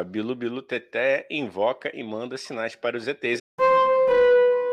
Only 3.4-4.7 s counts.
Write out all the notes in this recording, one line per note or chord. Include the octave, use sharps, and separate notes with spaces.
C5
B4